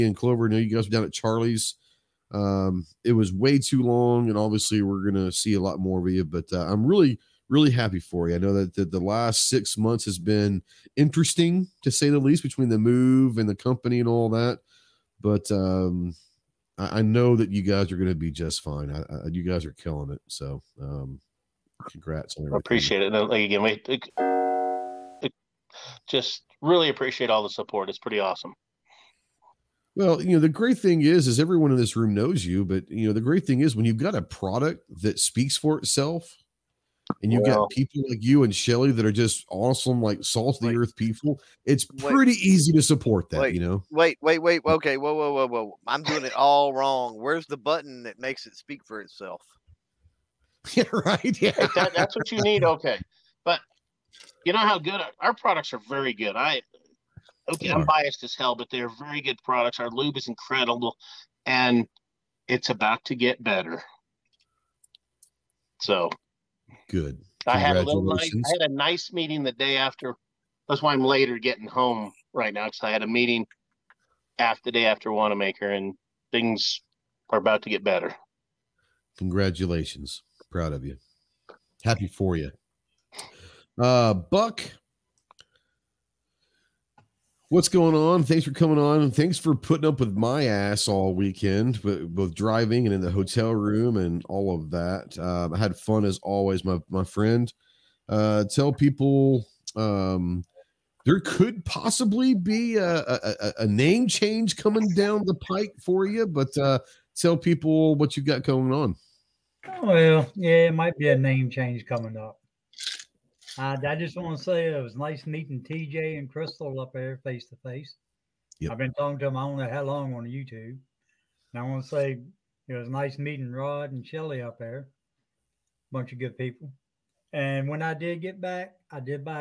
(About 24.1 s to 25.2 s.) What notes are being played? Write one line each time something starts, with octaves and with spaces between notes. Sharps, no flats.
C#4 F#4 A#4 D#5 F#5